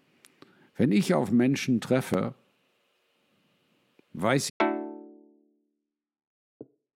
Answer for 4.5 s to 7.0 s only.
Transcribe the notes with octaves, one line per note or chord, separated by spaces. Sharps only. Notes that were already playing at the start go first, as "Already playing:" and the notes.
A3 D4 E4 F#4 A4